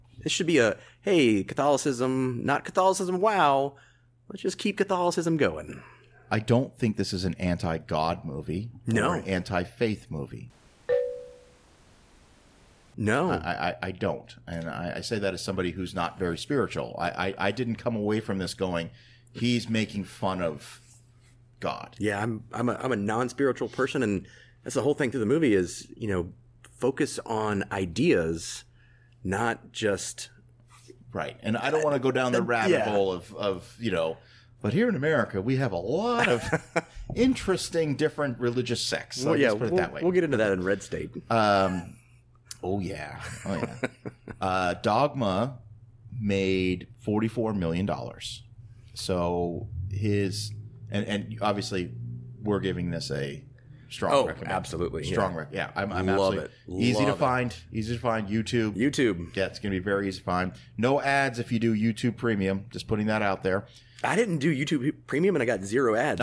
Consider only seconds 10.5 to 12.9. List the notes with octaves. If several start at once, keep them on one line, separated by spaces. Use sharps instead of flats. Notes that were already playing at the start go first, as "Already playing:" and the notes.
B4 C#5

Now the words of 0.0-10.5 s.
this should be a hey, Catholicism, not Catholicism, wow. Let's just keep Catholicism going. I don't think this is an anti-God movie No. or an anti-faith movie.